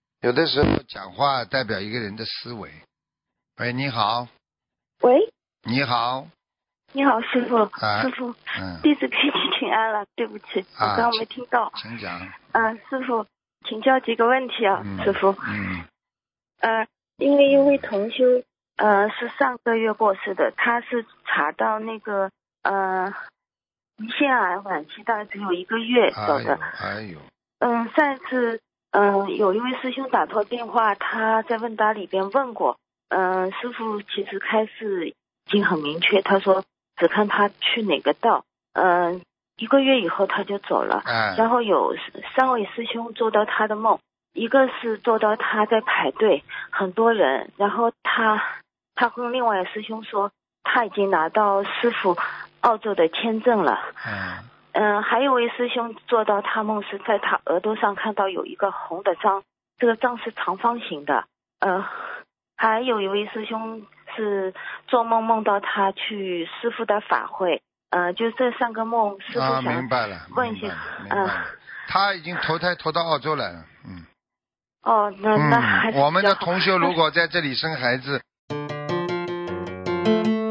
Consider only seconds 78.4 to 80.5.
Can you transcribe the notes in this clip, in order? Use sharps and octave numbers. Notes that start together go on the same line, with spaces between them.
D3
D3
F3
F3
F3
F#2
F#2
F3
A3
A3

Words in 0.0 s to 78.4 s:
有的时候讲话代表一个人的思维。喂，你好，喂，你好，你好，师傅，啊师傅，嗯，弟子给你请安了，对不起，我啊刚刚没听到。请讲。嗯、师傅，请教几个问题啊，嗯，师傅。嗯，呃，因为一位同修，呃，是上个月过世的，他是查到那个呃胰腺癌晚期，大概只有一个月走的。哎呦，嗯，上一次嗯、有一位师兄打错电话，他在问答里边问过，嗯、师傅其实开始已经很明确，他说只看他去哪个道，嗯、一个月以后他就走了。嗯，然后有三位师兄做到他的梦，一个是做到他在排队，很多人，然后他他跟另外师兄说他已经拿到师傅澳洲的签证了。嗯嗯，还有位师兄做到他梦是在他额头上看到有一个红的章，这个章是长方形的。呃，还有一位师兄是做梦梦到他去师傅的法会。呃，就这三个梦，师傅明白了，问一下嗯。他已经投胎投到澳洲来了，嗯。哦，那那还我们的同学如果在这里生孩子，